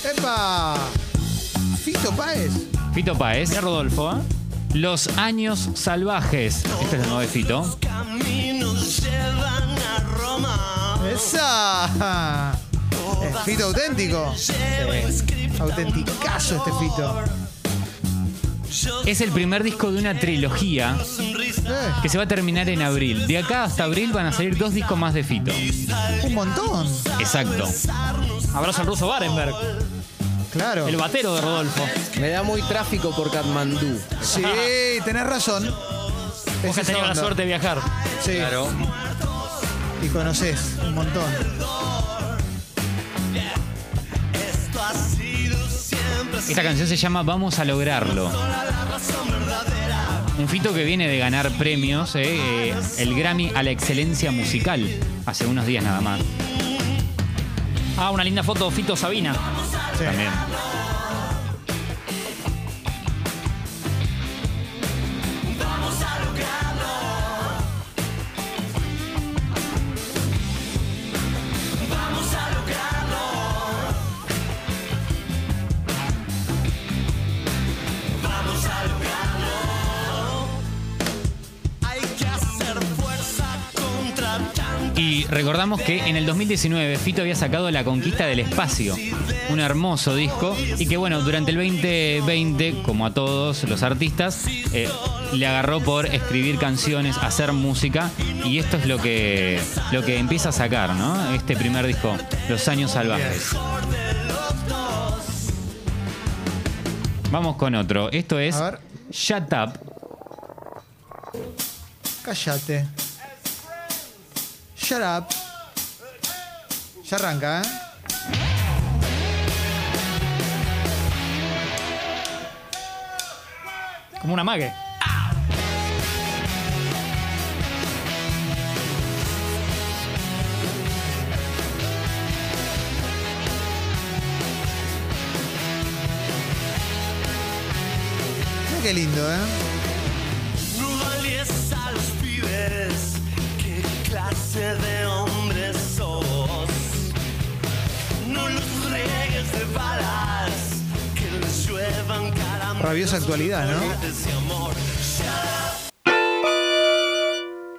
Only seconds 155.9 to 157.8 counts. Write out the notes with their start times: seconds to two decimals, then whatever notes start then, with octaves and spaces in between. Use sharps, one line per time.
156.07 F4 A4 B4 D5
156.44 D#5 D6 F#6